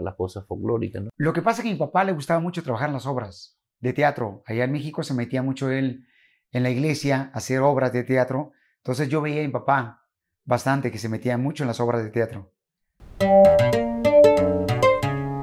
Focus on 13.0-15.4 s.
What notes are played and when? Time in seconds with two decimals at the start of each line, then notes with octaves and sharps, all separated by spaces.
13.21 G3
13.45 E2
13.59 B2
13.73 A#3
14.05 D4
14.24 A4
14.37 F#2
14.68 B2
14.83 C5
15.03 C#3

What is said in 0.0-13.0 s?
las cosas folclóricas? Lo que pasa es que a mi papá le gustaba mucho trabajar en las obras de teatro. Allá en México se metía mucho él en la iglesia a hacer obras de teatro entonces yo veía a mi papá bastante que se metía mucho en las obras de teatro.